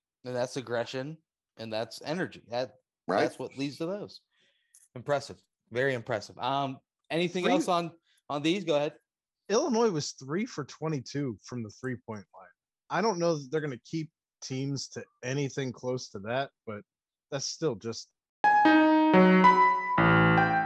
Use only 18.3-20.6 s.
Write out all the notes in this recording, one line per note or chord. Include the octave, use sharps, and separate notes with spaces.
G#5
D#4
F#3
B5
A1
G5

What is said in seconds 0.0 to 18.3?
and that's aggression and that's energy. That right? that's what leads to those. Impressive, very impressive. Um, anything Free- else on on these? Go ahead. Illinois was three for 22 from the three point line. I don't know that they're going to keep teams to anything close to that, but that's still just,